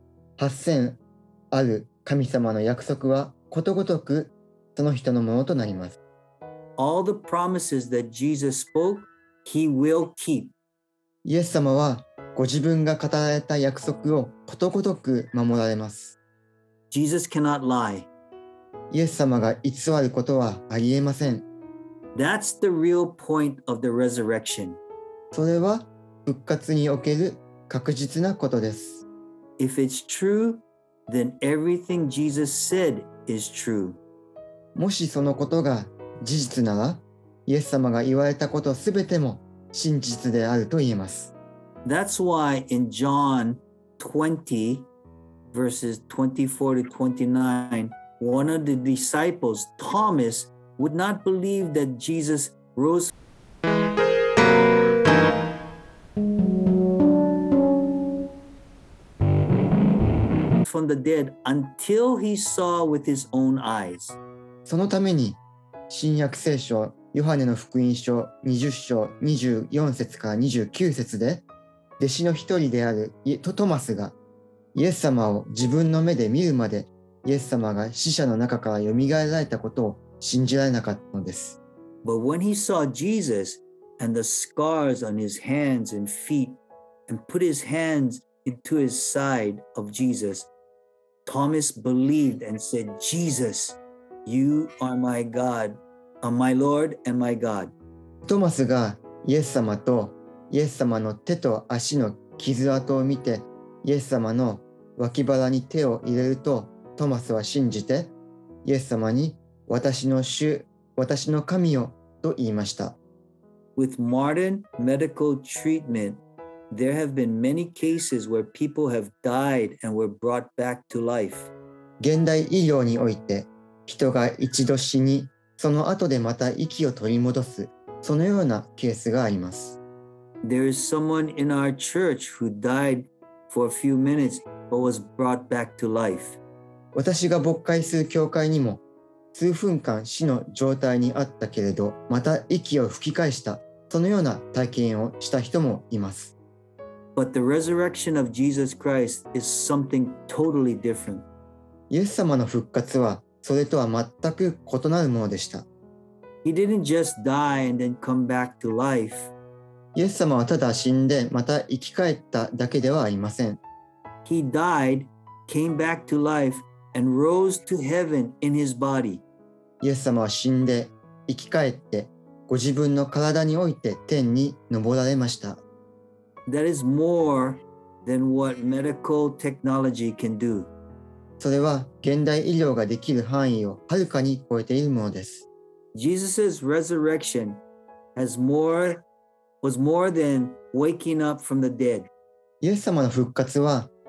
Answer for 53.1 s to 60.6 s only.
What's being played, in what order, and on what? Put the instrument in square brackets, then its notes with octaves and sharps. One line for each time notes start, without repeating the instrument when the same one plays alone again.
[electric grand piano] E3 G#3
G#4 A#4 C5
[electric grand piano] C3 F#3 [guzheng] A#3 B4
[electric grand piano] G2 A3 G#5 [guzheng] E3 D#4
[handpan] G#3
F#3
F#3
D4
C#4
[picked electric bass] G2 D3
G2 A#2 C#3 F#3
D#3 F#3 G#3 C4
G#1 D#2 A2
F#2 D#3
B2 D#3 F3 A#3